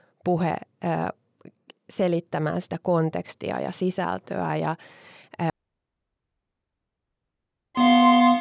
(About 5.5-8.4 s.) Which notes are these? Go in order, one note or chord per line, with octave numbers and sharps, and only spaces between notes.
B3 F5 C6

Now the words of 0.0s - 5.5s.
puhe selittämään sitä kontekstia ja sisältöä ja,